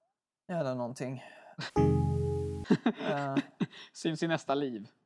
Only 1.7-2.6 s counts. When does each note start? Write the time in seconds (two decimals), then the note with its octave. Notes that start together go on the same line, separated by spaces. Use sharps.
1.76 F2 C3 D#3 G#3 G#4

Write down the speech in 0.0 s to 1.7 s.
Eller någonting.